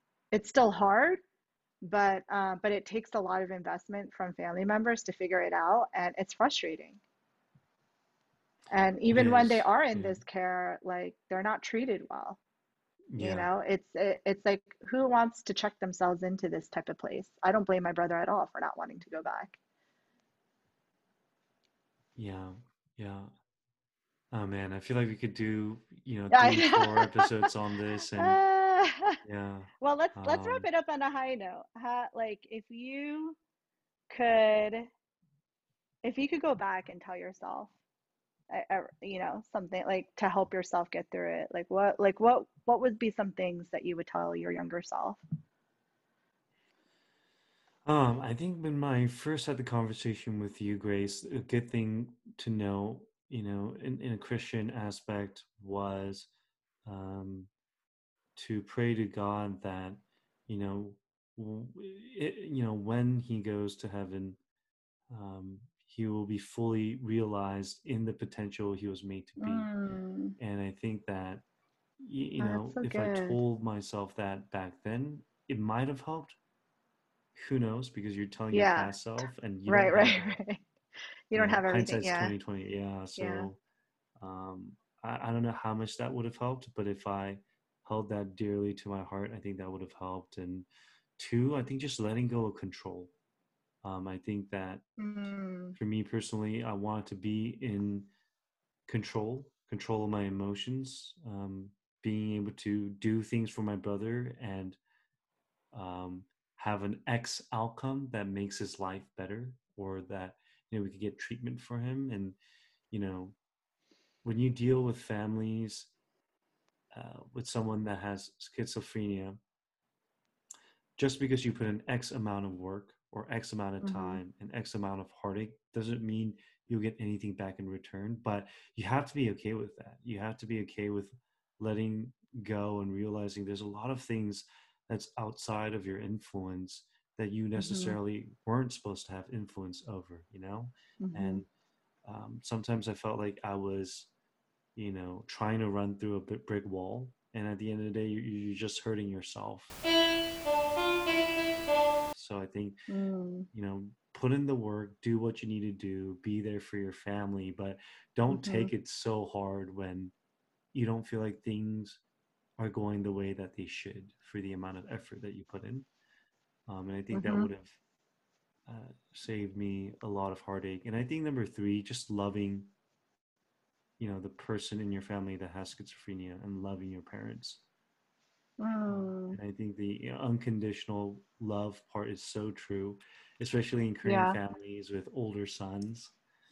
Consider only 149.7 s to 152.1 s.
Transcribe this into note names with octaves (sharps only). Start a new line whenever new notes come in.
E4
D4
F4
E4
E4
D4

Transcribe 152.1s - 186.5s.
So I think, mm. you know, put in the work, do what you need to do, be there for your family, but don't mm-hmm. take it so hard when you don't feel like things are going the way that they should for the amount of effort that you put in. Um, and I think mm-hmm. that would have uh, saved me a lot of heartache. And I think number three, just loving, you know, the person in your family that has schizophrenia and loving your parents. Mm, and I think the you know, unconditional love part is so true, especially in Korean yeah, families with older sons.